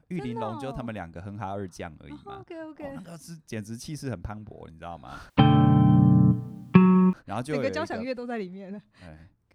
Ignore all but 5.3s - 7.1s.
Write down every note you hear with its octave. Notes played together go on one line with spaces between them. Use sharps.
B1 F#2 D3 A3 G5
F#3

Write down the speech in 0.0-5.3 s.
玉玲珑就他们两个哼哈二将而已嘛。OK OK，那个是简直气势很磅礴，你知道吗？